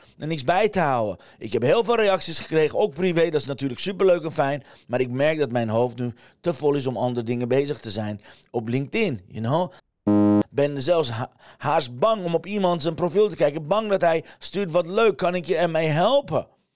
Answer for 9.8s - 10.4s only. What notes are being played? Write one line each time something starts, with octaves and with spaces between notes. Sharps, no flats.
G#2